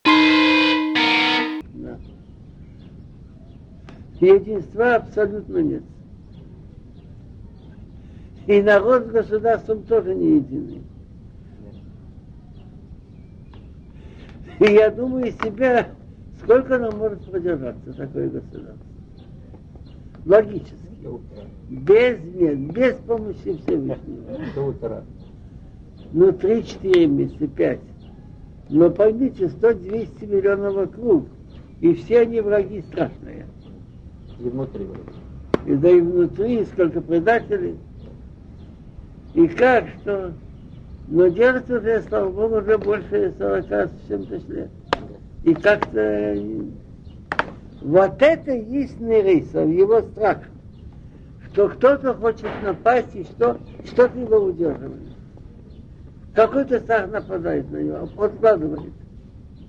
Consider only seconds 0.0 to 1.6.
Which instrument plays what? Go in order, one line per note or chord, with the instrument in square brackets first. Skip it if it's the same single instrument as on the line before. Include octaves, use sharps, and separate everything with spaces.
[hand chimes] D#4 C6 C7 [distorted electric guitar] B4 C5
[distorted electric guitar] B3 A#4